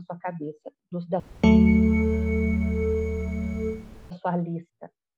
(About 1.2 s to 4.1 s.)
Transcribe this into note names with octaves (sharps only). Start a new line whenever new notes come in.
D#2 F#3 A3 A4 C#7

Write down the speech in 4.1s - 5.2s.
sua lista,